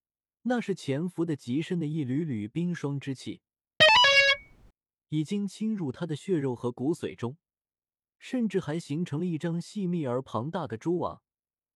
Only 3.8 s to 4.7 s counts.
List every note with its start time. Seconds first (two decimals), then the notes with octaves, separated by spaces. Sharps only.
3.81 D#5
3.89 A5
3.96 B5
4.04 C#5